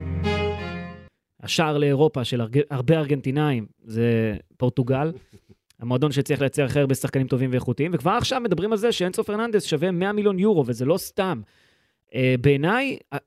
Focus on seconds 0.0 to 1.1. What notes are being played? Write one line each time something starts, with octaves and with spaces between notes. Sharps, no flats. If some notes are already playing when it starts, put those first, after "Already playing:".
Already playing: F2 C3 D#3
G#3 G#4
F3 F4